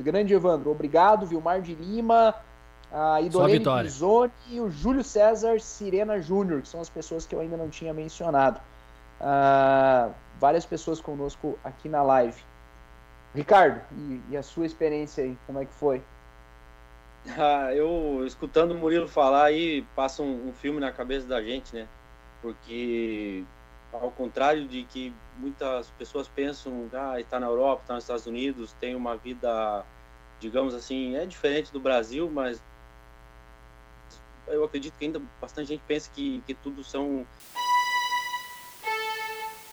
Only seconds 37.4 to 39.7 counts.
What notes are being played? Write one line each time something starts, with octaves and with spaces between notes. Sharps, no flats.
B5
A4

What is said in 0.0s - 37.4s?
Grande Evandro, obrigado. Vilmar de Lima, a Idolene Pisoni e o Júlio César Sirena Júnior, que são as pessoas que eu ainda não tinha mencionado. Uh, várias pessoas conosco aqui na live. Ricardo, e, e, a sua experiência aí, como é que foi? Ah, eu, escutando o Murilo falar aí, passa um, um, filme na cabeça da gente, né? Porque, ao contrário de que muitas pessoas pensam, ah, está na Europa, está nos Estados Unidos, tem uma vida, digamos assim, é diferente do Brasil, mas eu acredito que ainda bastante gente pensa que, que tudo são,